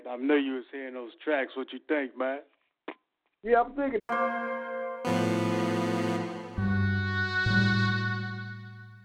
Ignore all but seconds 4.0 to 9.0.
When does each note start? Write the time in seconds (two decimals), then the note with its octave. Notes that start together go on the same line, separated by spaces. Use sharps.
4.09 A#3 C5
5.05 A2 F3 B3
6.58 G2 F#4
7.46 A2 G3